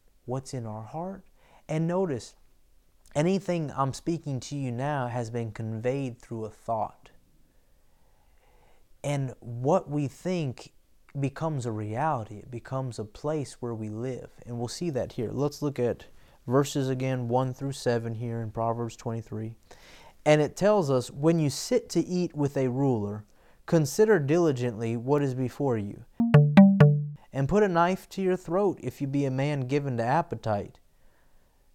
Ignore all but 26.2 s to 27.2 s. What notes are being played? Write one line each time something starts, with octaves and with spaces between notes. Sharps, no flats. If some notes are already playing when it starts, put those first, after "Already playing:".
Already playing: A#3
D3
G3
D3